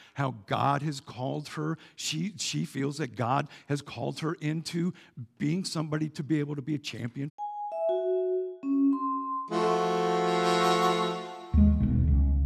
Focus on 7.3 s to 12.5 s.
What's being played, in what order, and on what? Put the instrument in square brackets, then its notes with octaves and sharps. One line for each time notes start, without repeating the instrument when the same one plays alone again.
[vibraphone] G#5
E5
F#4
C#4
C6
[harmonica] F3 A3 F#4
[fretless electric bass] D#2 G#3
D#1 B1
C#2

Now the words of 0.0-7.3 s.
how God has called her. She, she feels that God has called her into being somebody to be able to be a champion